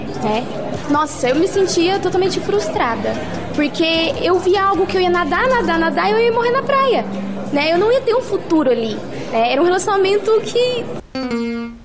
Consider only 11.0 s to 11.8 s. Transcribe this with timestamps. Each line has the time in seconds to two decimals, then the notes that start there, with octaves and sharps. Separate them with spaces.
11.15 C4
11.23 B3
11.31 A#3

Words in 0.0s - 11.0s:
né? Nossa, eu me sentia totalmente frustrada, porque eu via algo que eu ia nadar, nadar, nadar e eu ia morrer na praia né? Eu não ia ter um futuro ali. Né? Era um relacionamento que